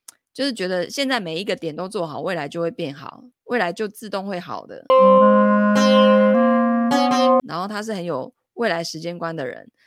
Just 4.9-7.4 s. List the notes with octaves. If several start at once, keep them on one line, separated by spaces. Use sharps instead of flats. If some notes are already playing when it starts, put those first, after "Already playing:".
Already playing: C4
G3
G#3
C4
A#3
B3 C#4
C4